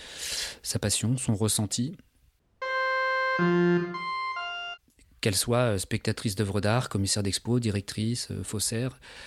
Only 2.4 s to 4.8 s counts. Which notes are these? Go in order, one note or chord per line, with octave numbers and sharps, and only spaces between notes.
C5
F3
C6
F5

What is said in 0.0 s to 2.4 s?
sa passion, son ressenti